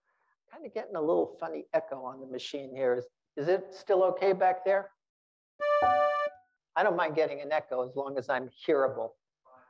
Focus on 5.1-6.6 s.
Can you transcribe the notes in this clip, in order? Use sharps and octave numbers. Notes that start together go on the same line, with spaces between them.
D5
F#5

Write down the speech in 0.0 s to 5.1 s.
Kind of getting a little funny echo on the machine here. Is, is it still okay back there?